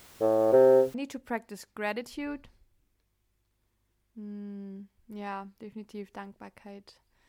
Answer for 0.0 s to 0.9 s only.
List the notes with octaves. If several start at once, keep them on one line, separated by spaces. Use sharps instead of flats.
A2
C3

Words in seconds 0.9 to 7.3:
need to practice gratitude. Mm, ja, definitiv Dankbarkeit.